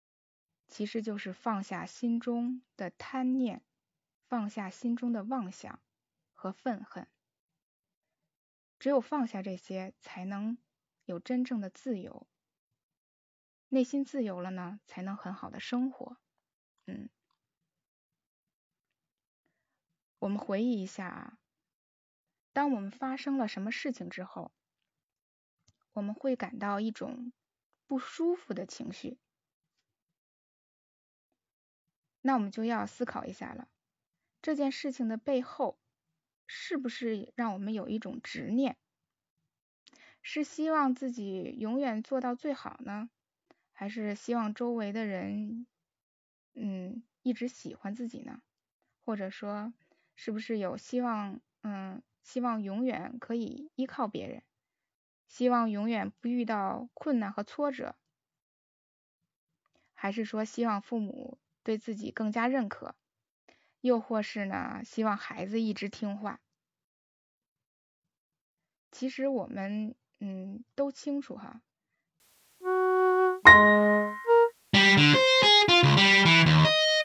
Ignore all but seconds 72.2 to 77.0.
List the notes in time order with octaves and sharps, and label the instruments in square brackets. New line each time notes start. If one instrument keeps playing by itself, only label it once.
[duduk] F#4
[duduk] G#3 [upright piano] C6 A#6
[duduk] A#4
[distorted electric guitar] G3
D3
C5
G#4
F4
C#2
G3
E3
D#2
D#5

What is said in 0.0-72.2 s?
其实就是放下心中的贪念，放下心中的妄想和愤恨。只有放下这些，才能有真正的自由。内心自由了呢，才能很好的生活。嗯。我们回忆一下啊，当我们发生了什么事情之后，我们会感到一种不舒服的情绪，那我们就要思考一下了，这件事情的背后是不是让我们有一种执念？是希望自己永远做到最好呢，还是希望周围的人嗯一直喜欢自己呢？或者说？是不是有希望？嗯，希望永远可以依靠别人，希望永远不遇到困难和挫折，还是说希望父母对自己更加认可？又或是呢，希望孩子一直听话？其实我们嗯都清楚哈，